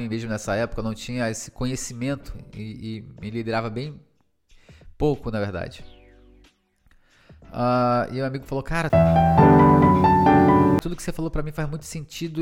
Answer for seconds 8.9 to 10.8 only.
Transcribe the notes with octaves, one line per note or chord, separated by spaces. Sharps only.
E2 E5
G5
D3 G3 B3 D4 A5
B5
F#2 B5
A5
C#3 F#3 A3 D4 G5
B5